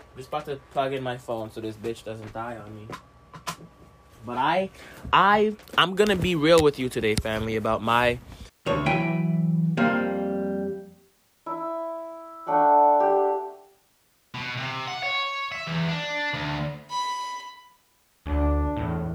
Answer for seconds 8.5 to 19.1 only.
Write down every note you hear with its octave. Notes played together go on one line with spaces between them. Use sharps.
D2 C#5
E3 F#3 E4 G5 G#5
F2 G3 A#3 C5
E4
A3 D4 F#5 G5
G4
B2
C3
F#5
C#5
E5
E2
D4
D2
B5
D2 D4
E2 A2